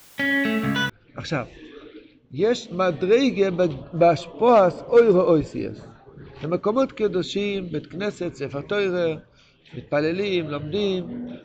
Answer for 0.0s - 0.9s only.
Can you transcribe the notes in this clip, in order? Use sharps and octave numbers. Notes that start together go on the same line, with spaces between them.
C#4
A3
C#2
B4